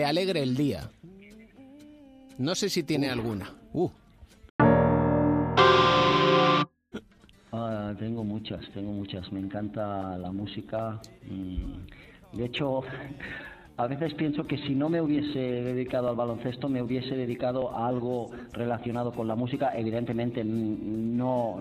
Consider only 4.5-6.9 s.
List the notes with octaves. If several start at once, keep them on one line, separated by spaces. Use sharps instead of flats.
E1 A#3 D4 C#5
D3 F3 F#4 G4 C5